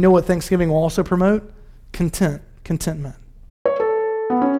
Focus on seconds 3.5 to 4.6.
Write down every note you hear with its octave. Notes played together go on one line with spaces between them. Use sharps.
C#5
A4
B3
C#4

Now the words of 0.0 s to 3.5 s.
know what thanksgiving will also promote? Content, contentment.